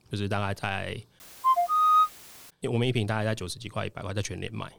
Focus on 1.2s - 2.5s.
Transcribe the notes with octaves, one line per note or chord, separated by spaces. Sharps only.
C6
F5
D#6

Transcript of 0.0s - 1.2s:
就是大概在